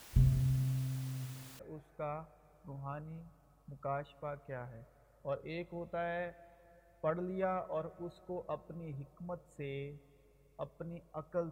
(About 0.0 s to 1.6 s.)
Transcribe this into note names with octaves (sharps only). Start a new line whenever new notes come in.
C3